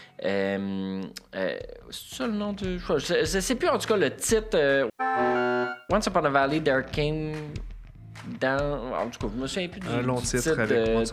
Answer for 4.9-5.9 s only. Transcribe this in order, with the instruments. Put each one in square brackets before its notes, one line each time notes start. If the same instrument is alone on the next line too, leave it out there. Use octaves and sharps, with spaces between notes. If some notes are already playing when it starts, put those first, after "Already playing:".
[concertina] C4 A4 G5
[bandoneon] B2
[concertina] F#5 F6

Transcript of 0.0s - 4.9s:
ça le nom du. Je, sais plus en tout cas le titre.